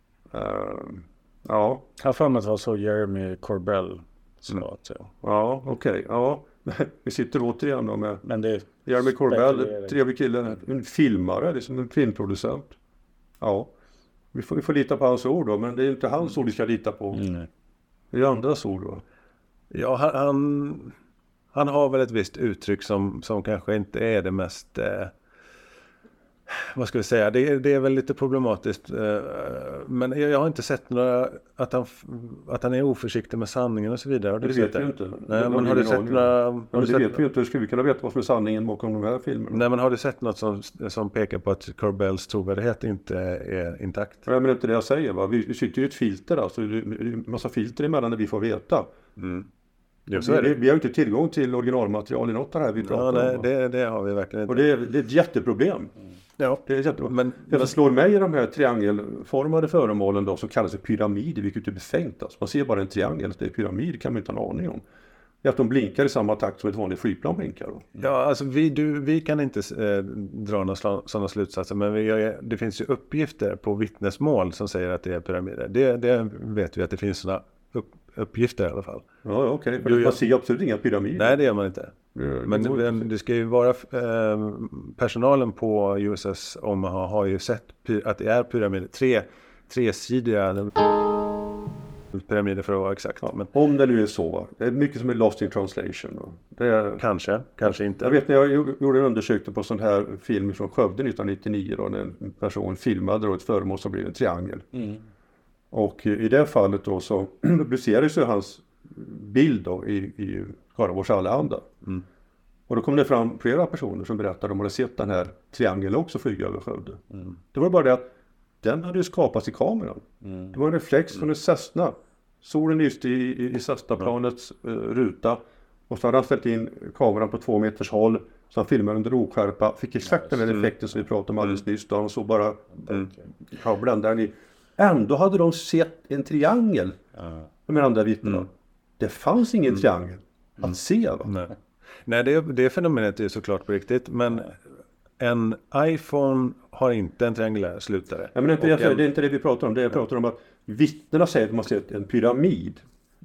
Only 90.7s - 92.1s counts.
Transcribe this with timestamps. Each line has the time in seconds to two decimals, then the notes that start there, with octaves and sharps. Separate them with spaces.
90.76 G#3 D#4 G#4 A4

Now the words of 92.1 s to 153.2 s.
pyramider för att vara exakt. Ja, Men Om det nu är så. Det är mycket som är lost in translation. Är, kanske, kanske inte. jag vet när jag gjorde- en undersökning på sån här film från Skövde 1999 då när en person filmade då ett föremål som blev en triangel. Och i det fallet då så publicerades ju hans bild då i, i Skaraborgs Allehanda. Och då kom det fram flera personer som berättade att de hade sett den här triangeln också flyga över Skövde. Det var bara det att den hade ju skapats i kameran. Det var en reflex från en Cessna. Solen lyste i, i, i Cessna-planets eh, ruta. Och så hade han ställt in kameran på två meters håll. Så han filmade under oskärpa. Fick exakt den här effekten som vi pratade om alldeles nyss. Då han såg bara ja, bländaren i. Ändå hade de sett en triangel. Med de andra vittnena. Det fanns ingen triangel att se. Va? Nej, Nej det, det fenomenet är såklart på riktigt. Men en iPhone har inte en triangulär slutare. Ja, men det, är inte, en- det är inte det vi pratar om. Det jag pratar om att vittnena säger att har sett en pyramid.